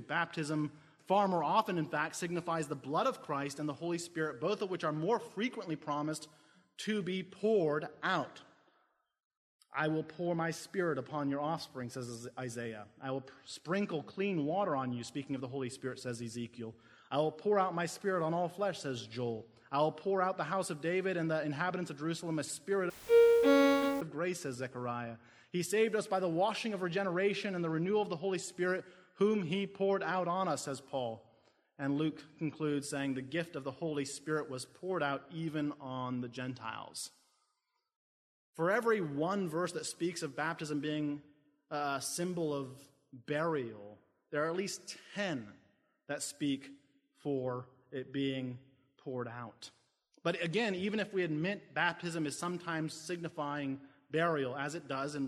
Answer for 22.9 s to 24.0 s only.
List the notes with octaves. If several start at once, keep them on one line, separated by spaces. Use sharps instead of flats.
A#4
C#4